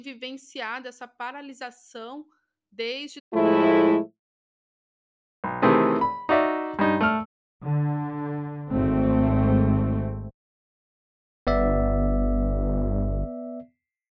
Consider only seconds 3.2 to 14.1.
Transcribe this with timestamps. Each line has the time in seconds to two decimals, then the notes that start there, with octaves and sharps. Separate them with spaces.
3.33 A2 F3 G#3 A3 E4
5.44 B1
5.62 C3 D#3 E3 A3 C4 G#4
6.01 B5
6.29 D#4 F#4 D5 E5
6.79 G2 D#4
7.01 A3 F6
7.63 D3
8.70 G#1 A3 C4
11.47 G1 B3 D5 E5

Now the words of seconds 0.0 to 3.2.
vivenciado essa paralisação desde